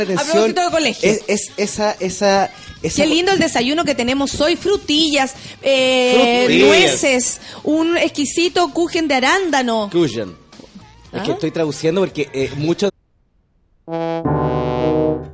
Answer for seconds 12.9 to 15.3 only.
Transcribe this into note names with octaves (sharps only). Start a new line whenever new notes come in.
E3
D#2 B2 D3
D#3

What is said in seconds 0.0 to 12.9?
atención? propósito de colegio. Es, es esa, esa, esa... Qué lindo el desayuno que tenemos hoy, frutillas, eh, Frutillas. nueces, un exquisito kuchen de arándano. Es que estoy traduciendo porque eh, muchos